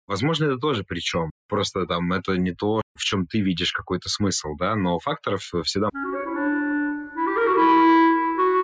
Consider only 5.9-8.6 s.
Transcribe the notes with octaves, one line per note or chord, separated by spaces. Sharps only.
C#4
F#4
C#5
E4
D4
E4
G4
A#4
F#4
E4
F#4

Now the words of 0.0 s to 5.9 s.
Возможно, это тоже при чем. Просто там это не то, в чем ты видишь какой-то смысл, да, но факторов всегда